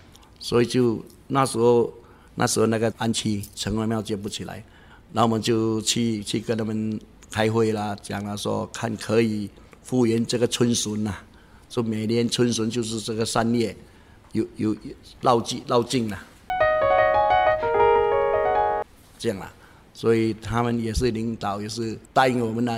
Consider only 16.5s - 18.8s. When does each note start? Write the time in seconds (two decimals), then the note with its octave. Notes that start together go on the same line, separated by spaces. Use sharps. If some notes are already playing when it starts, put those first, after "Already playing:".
Already playing: F#5
16.60 D#5
16.82 C#5
16.90 F#5
16.98 D#5
17.14 G#5
17.30 F#5
17.46 D#5
17.63 A#4
17.74 G#4
17.80 A#4
17.95 A#4
18.12 C#5
18.33 D#5
18.45 F#5
18.55 G#5